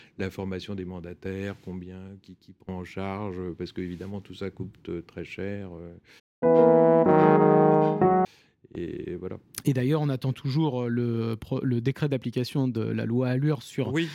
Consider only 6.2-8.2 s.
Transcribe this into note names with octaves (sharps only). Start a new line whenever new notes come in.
E3 B3 B4
A#3 A#4
D#3 F#3 F#4
G#3 G#4
D#3
F#3 F#4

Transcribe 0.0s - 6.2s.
la formation des mandataires, combien qui, qui prend en charge parce que évidemment tout ça coûte très cher.